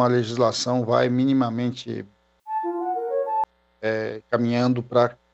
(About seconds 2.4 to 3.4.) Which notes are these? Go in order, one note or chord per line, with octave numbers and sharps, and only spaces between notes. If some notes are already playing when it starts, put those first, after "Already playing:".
A5
F4
F#5
A#4
C#5
A5